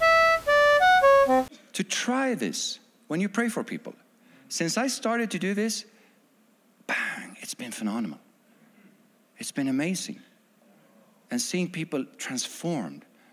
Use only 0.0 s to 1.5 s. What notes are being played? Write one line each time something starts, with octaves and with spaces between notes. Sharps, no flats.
E5
D5
F#5
C#5
C4